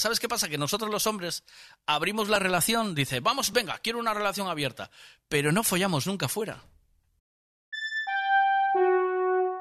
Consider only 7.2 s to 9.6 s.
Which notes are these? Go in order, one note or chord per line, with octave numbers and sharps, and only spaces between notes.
A6
G5
F#4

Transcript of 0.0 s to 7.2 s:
¿Sabes qué pasa? Que nosotros los hombres abrimos la relación, dice, vamos, venga, quiero una relación abierta, pero no follamos nunca fuera.